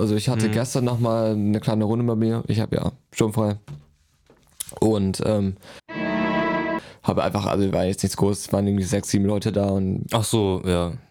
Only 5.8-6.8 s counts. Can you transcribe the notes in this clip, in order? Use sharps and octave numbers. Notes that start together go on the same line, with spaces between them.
D#2 D#3 F#3 A3 E4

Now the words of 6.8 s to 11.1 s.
habe einfach, also war jetzt nichts groß, es waren irgendwie sechs, sieben Leute da und Ach so, ja.